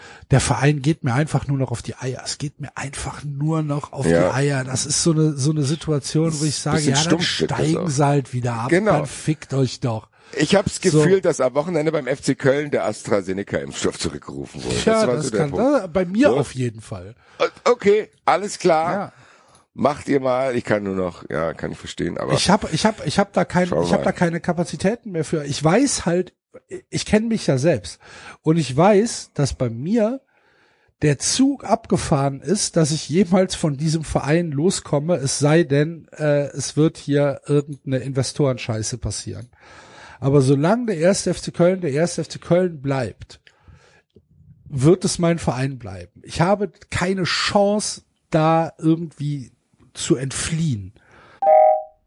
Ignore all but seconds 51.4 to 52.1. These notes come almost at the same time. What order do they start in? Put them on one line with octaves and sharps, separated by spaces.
G5 D#5 F#5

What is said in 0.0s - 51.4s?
der Verein geht mir einfach nur noch auf die Eier. Es geht mir einfach nur noch auf Ja. die Eier. Das ist so eine so eine Situation, wo ich sage, ja, dann steigen sie halt wieder ab, Genau. dann fickt euch doch. Ich habe das So. Gefühl, dass am Wochenende beim FC Köln der AstraZeneca-Impfstoff zurückgerufen wurde. Tja, war das so kann äh, bei mir So. auf jeden Fall. Okay, alles klar. Ja. Macht ihr mal. Ich kann nur noch, ja, kann ich verstehen, aber Ich habe ich hab, ich hab da kein, Schau ich habe da keine Kapazitäten mehr für. Ich weiß halt, ich kenne mich ja selbst und ich weiß, dass bei mir der Zug abgefahren ist, dass ich jemals von diesem Verein loskomme, es sei denn, äh, es wird hier irgendeine Investorenscheiße passieren. Aber solange der erste FC Köln der erste FC Köln bleibt, wird es mein Verein bleiben. Ich habe keine Chance, da irgendwie zu entfliehen.